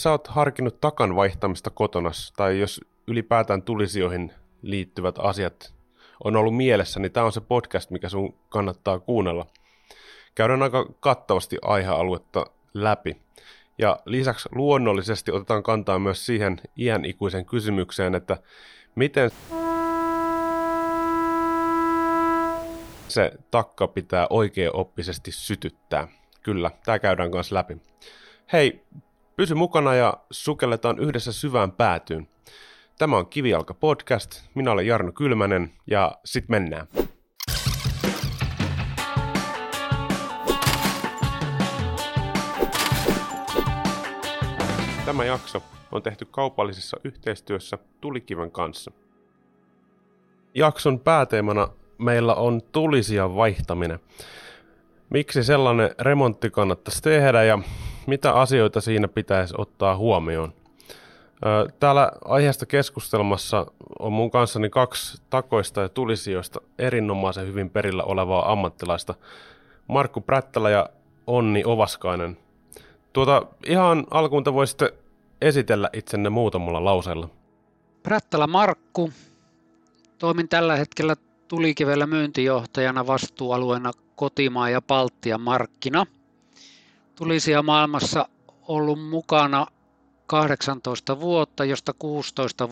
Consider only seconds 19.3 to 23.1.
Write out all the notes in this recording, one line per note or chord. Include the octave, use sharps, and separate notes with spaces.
E4